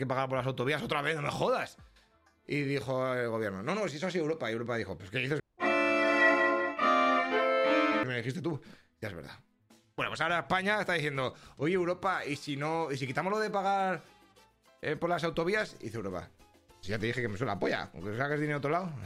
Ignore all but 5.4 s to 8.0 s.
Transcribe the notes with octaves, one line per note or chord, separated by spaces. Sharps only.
A2 D4 F4 E5
C4 F4 G#4 D5 D#5
E4 A4 C5
D4 D#4